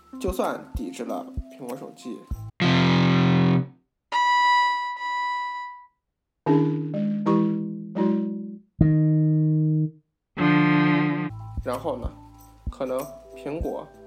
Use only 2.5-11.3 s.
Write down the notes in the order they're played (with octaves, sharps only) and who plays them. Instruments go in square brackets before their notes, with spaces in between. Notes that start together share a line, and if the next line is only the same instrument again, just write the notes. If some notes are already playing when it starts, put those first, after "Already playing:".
[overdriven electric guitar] C3 F3
[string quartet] B5
B5
[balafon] D#3 C#4 D4 E4 G#4
G#3
E3 G#3 E4 G4 C#6
F#3 G#3 E4 F#4
[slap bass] D#3
[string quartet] D3 F3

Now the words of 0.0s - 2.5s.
就算抵制了苹果手机，